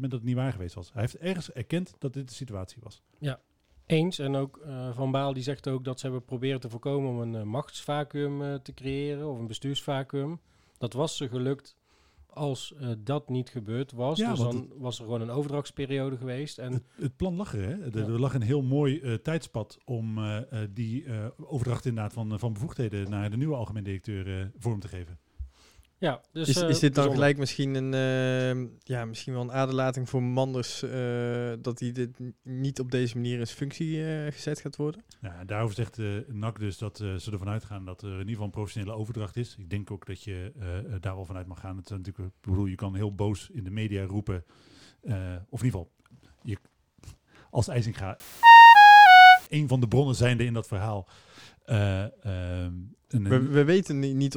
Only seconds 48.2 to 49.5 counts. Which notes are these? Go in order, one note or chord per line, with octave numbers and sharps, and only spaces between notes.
A#5
G#5
F#5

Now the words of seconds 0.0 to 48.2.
het moment dat het niet waar geweest was. Hij heeft ergens erkend dat dit de situatie was. Eens, en ook Van Baal die zegt ook dat ze hebben proberen te voorkomen om een uh, machtsvacuum uh, te creëren of een bestuursvacuum. Dat was ze gelukt als uh, dat niet gebeurd was. Ja, dus dan het, was er gewoon een overdrachtsperiode geweest. En het, het plan lag er, hè? Er, ja. er lag een heel mooi uh, tijdspad om uh, die overdracht inderdaad van, van bevoegdheden naar de nieuwe algemeen directeur vorm te geven. Ja, dus, is, is dit dan gelijk misschien een, uh, ja, misschien wel een aderlating voor Manders uh, dat hij dit niet op deze manier in functie uh, gezet gaat worden? Ja, daarover zegt NAC dus dat ze ervan uitgaan dat er in ieder geval een professionele overdracht is. Ik denk ook dat je daar wel vanuit mag gaan. Het is natuurlijk, ik bedoel, je kan heel boos in de media roepen, of in ieder geval, je, als IJzinga